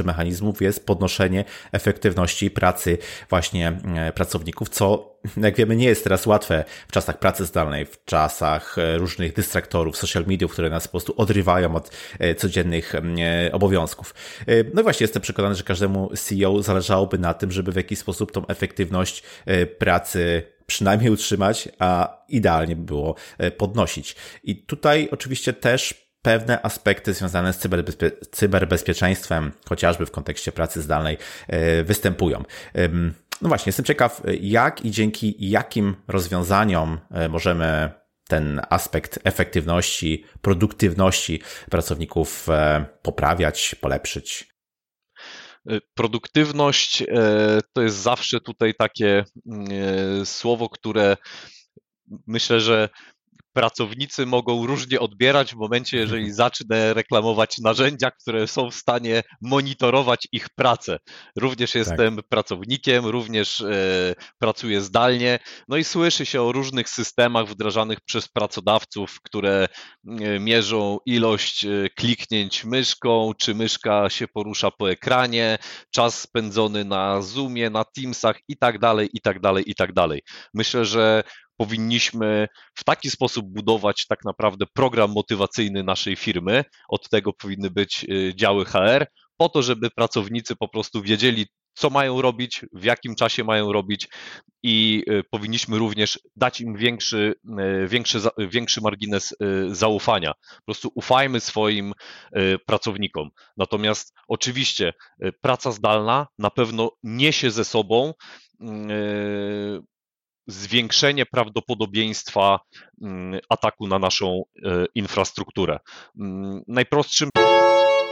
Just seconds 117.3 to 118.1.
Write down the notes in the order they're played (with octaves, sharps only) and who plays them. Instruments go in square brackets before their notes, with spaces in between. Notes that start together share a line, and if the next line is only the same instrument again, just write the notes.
[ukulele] F4 A4 [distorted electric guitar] C#5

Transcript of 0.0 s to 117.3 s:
mechanizmów jest podnoszenie efektywności pracy właśnie e, pracowników, co jak wiemy, nie jest teraz łatwe w czasach pracy zdalnej, w czasach e, różnych dystraktorów, social mediów, które nas po prostu odrywają od e, codziennych obowiązków. No i właśnie jestem przekonany, że każdemu CEO zależałoby na tym, żeby w jakiś sposób tą efektywność pracy przynajmniej utrzymać, a idealnie by było podnosić. I tutaj oczywiście też pewne aspekty związane z cyberbezpie cyberbezpieczeństwem, chociażby w kontekście pracy zdalnej, e, występują. No właśnie, jestem ciekaw, jak i dzięki jakim rozwiązaniom e, możemy ten aspekt efektywności, produktywności pracowników e, poprawiać, polepszyć. Produktywność to jest zawsze tutaj takie mm, słowo, które myślę, że pracownicy mogą różnie odbierać w momencie, jeżeli zacznę reklamować narzędzia, które są w stanie monitorować ich pracę. Również tak. jestem tak. pracownikiem, również e, pracuję zdalnie, no i słyszy się o różnych systemach wdrażanych przez pracodawców, które e, mierzą ilość e, kliknięć myszką, czy myszka się porusza po ekranie, czas spędzony na Zoomie, na Teamsach i tak dalej, i tak dalej, i tak dalej. Myślę, że powinniśmy w taki sposób budować tak naprawdę program motywacyjny naszej firmy. Od tego powinny być y, działy HR, po to, żeby pracownicy po prostu wiedzieli, co mają robić, w jakim czasie mają robić i y, powinniśmy również dać im większy, y, większy, większy margines zaufania. Po prostu ufajmy swoim pracownikom. Natomiast oczywiście praca zdalna na pewno niesie ze sobą zwiększenie prawdopodobieństwa mm, ataku na naszą e, infrastrukturę. Mm, najprostszym